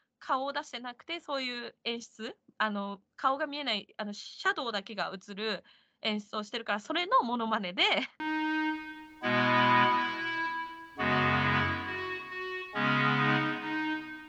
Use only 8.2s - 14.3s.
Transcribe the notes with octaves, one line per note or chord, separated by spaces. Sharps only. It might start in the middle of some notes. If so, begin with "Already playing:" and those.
Already playing: D#4
B2 G#3 B3 E4
F#2 C#3 G#3 B3 F#4
E4
F#4
F#4
C#3 G#3 B3 C#4
D#4
D#4